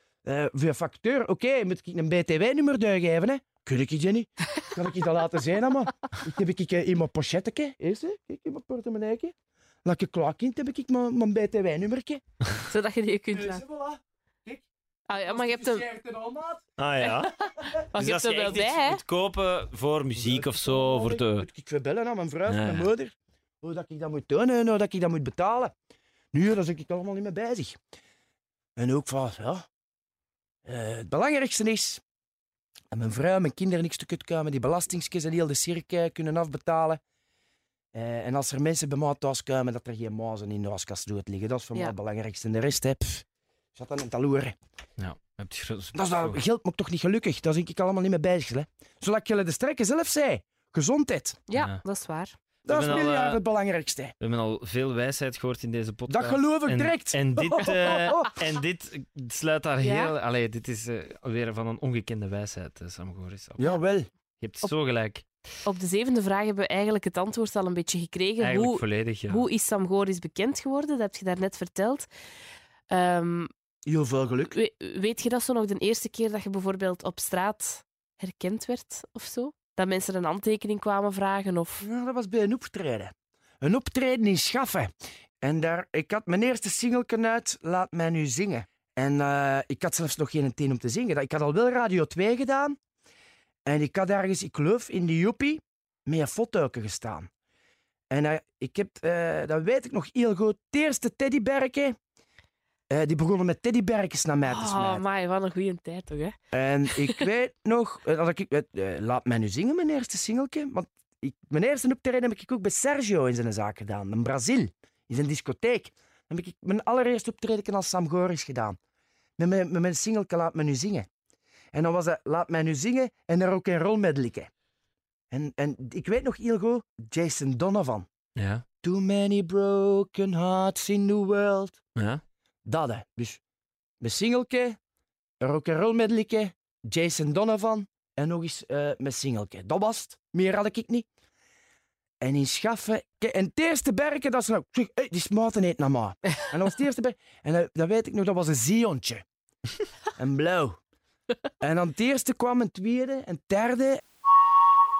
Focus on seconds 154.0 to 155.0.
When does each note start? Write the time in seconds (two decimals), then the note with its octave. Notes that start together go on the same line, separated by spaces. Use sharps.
154.24 A#5 C#6